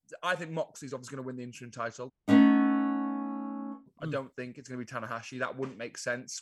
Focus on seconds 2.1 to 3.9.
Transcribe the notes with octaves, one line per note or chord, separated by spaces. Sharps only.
A3 B3 C#4 D#4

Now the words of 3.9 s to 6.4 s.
Mm. I hmm. don't think it's going to be Tanahashi. That wouldn't make sense.